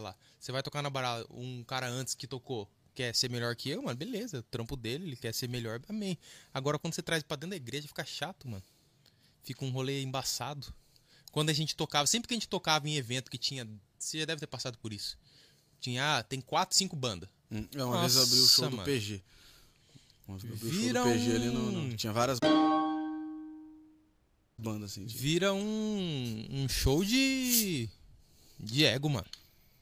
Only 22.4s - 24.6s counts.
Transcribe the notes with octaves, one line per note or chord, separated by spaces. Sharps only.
D#4 G5 C#6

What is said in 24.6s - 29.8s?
bandas assim. de- vira um, um show de de ego, mano.